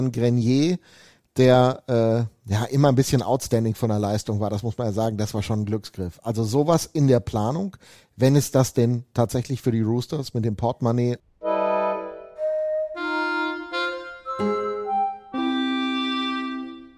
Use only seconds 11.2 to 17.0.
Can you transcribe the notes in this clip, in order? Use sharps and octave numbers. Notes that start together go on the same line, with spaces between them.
G3 E4 A4 B4 D#5
D#5
D#4 F4
F4 C5
C5 E6
G#3 G#4
G5
C4 E4 G4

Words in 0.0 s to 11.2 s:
ein Grenier, der äh, ja immer ein bisschen outstanding von der Leistung war, das muss man ja sagen, das war schon ein Glücksgriff. Also sowas in der Planung, wenn es das denn tatsächlich für die Roosters mit dem Portemonnaie